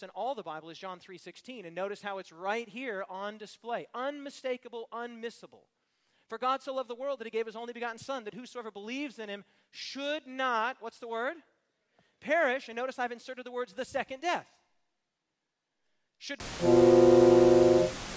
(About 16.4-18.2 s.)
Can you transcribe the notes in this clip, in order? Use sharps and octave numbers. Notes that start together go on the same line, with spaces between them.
B2 F3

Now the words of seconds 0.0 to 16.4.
in all the Bible is John 3:16 and notice how it's right here on display. Unmistakable, unmissable. For God so loved the world that he gave his only begotten son that whosoever believes in him should not what's the word? Perish. And notice I've inserted the words the second death. Should